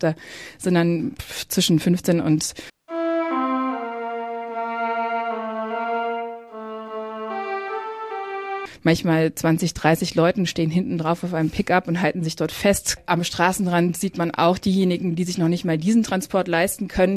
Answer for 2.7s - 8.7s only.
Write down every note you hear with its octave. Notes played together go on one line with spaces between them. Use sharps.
E4
C4
A#3
A#3
A3
A#3
A3
A3
G4
A4
G4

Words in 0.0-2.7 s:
Da sind dann zwischen 15 und